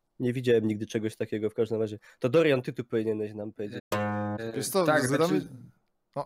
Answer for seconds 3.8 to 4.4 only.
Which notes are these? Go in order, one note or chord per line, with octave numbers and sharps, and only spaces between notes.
G#2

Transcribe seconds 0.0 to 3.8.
Nie widziałem nigdy czegoś takiego w każdym razie. To Dorian, ty tu powinieneś nam powiedzieć.